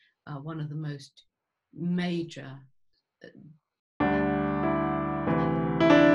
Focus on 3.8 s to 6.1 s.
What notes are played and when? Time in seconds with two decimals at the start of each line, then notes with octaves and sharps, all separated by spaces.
4.00 D2 D3 G3 D4
4.63 E4
5.27 D2 C3 E3
5.80 E4
5.90 D4